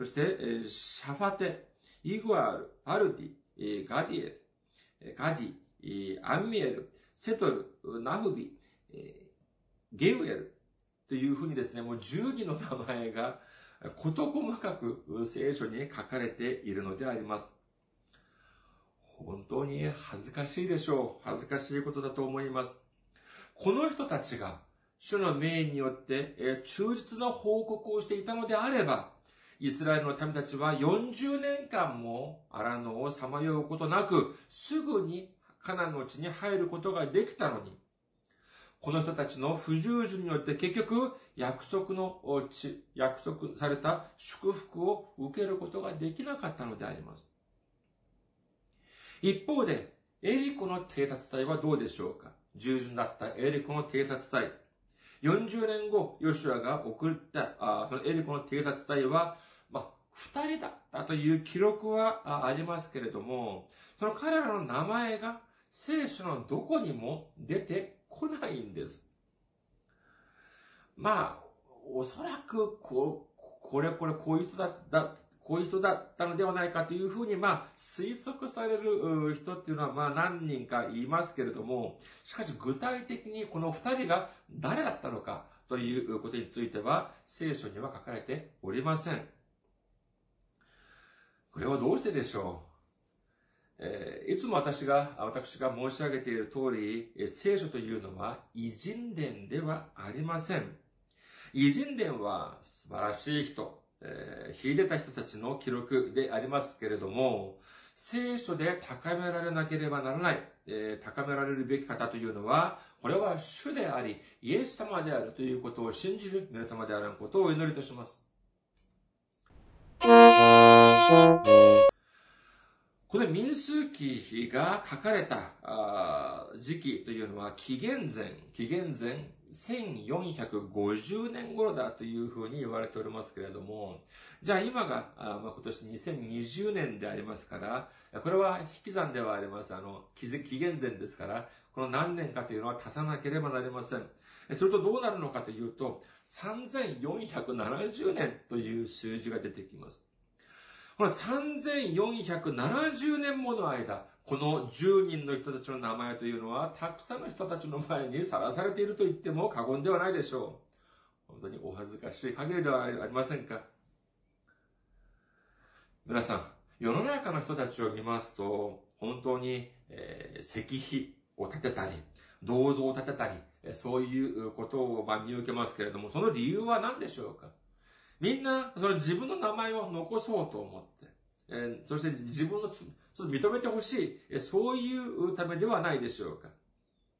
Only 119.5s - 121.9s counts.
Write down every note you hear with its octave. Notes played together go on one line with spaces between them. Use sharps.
A#3 F4
A#2
E3
G#2 C#5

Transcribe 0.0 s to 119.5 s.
そして、シャファテ、イグアール、パルディ、ガディエル、ガディ、アンミエル、セトル、ナフビ、えー、ゲウエル というふうにですね、もう12の名前が 事細かく聖書に書かれているのであります。本当に恥ずかしいでしょう。恥ずかしいことだと思います。この人たちが主の命によって忠実な報告をしていたのであれば、イスラエルの民たちは40年間も荒野をさまようことなく、すぐにカナンの地に入ることができたのに、この人たちの不従順によって結局、約束の地、約束された祝福を受けることができなかったのであります。一方で、エリコの偵察隊はどうでしょうか？従順だったエリコの偵察隊。40年後、ヨシュアが送った、あそのエリコの偵察隊は、まあ、二人だったという記録はありますけれども、その彼らの名前が聖書のどこにも出て来ないんです。まあ、おそらく、こう、これこれこういう人だった、こういう人だったのではないかというふうに、まあ、推測される人っていうのは、まあ、何人か言いますけれども、しかし具体的にこの二人が誰だったのかということについては、聖書には書かれておりません。これはどうしてでしょう？えいつも私が、私が申し上げている通り、聖書というのは偉人伝ではありません。偉人伝は素晴らしい人、え、秀でた人たちの記録でありますけれども、聖書で高められなければならない、え、高められるべき方というのは、これは主であり、イエス様であるということを信じる皆様であることをお祈りいたします。